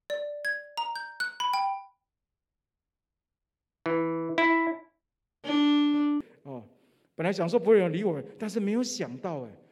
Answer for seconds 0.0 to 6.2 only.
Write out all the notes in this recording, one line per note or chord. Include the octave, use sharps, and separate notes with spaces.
D5
G#6
A#5
G6
F#6
B5
G5
E3
E4
D4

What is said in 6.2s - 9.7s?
哦，本来想说不会有人理我们，但是没有想到哎，